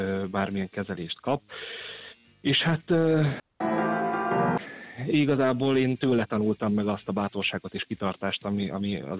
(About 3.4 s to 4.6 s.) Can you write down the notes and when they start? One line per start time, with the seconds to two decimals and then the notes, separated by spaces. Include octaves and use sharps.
3.60 A1 A2 F3 E4 F#4
3.78 F4 G4
4.13 F4 G4
4.31 F1 E2 B2 F#3 A#3 F4 G4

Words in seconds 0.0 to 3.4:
bármilyen kezelést kap. És hát